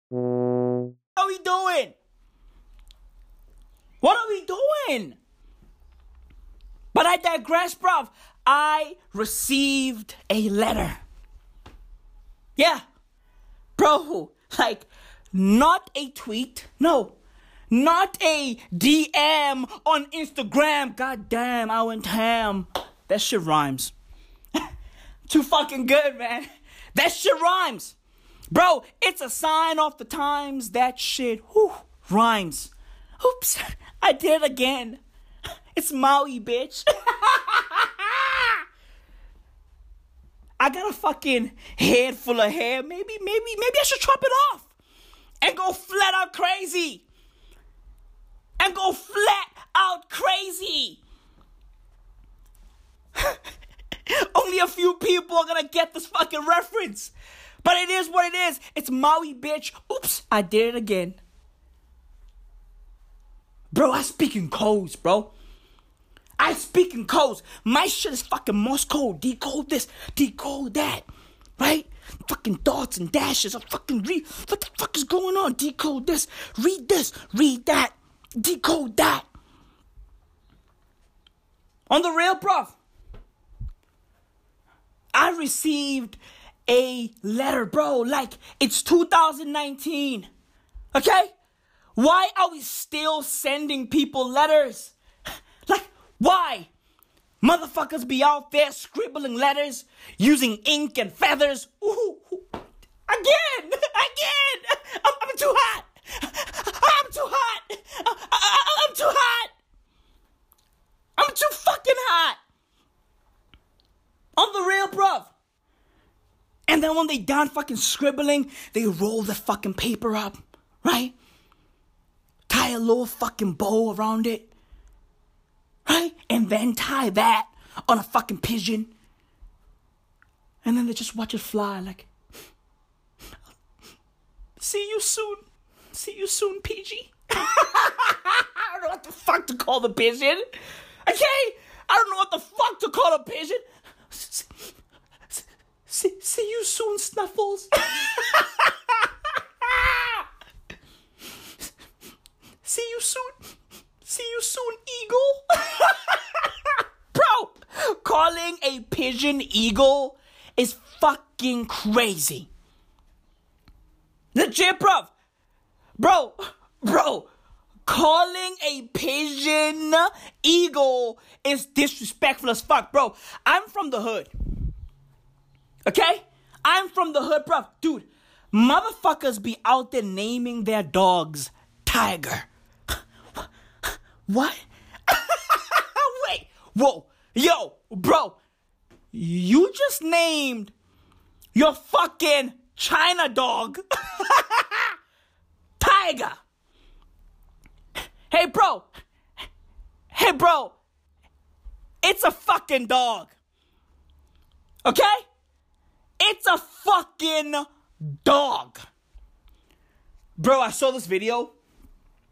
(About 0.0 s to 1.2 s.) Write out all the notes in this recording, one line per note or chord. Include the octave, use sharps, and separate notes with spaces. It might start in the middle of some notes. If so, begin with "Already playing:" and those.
B2